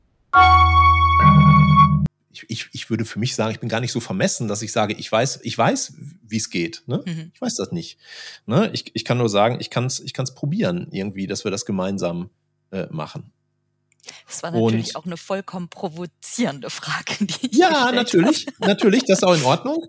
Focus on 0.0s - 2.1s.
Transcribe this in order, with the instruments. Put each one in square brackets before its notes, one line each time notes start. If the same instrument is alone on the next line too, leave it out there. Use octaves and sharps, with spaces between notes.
[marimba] E2 F#5 F6 [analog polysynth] C#6
[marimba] D3 D#3 G3